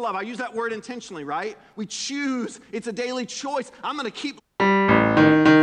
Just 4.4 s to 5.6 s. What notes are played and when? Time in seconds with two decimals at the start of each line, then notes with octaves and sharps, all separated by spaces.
4.60 G3
4.88 A1
5.17 D#3
5.45 D#3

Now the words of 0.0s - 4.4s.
love? I use that word intentionally, right? We choose. It's a daily choice. I'm going to keep